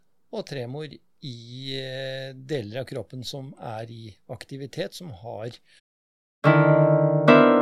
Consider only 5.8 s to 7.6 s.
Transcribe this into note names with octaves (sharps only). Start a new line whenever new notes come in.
D3 D#3 E4
B3 D4 E4 A#4 C5 E5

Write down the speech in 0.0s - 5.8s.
og tremor i eh, deler av kroppen som er i aktivitet, som har